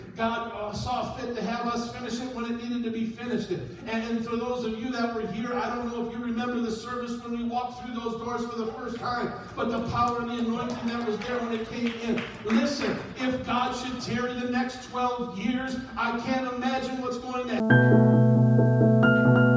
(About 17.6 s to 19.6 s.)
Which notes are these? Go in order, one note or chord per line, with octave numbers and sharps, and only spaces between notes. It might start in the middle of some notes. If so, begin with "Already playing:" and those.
Already playing: A3
B2 G6
A3
B2
B2
A3
A3
B2 F6
B2
F6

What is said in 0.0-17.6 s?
God uh, saw fit to have us finish it when it needed to be finished. And, and for those of you that were here, I don't know if you remember the service when we walked through those doors for the first time, but the power and the anointing that was there when it came in. Listen, if God should tarry the next 12 years, I can't imagine what's going to